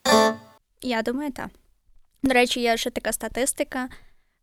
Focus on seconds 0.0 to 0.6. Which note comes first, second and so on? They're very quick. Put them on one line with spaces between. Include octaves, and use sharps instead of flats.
C4 D4 A3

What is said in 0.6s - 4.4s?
Я думаю, так. До речі, є ще така статистика,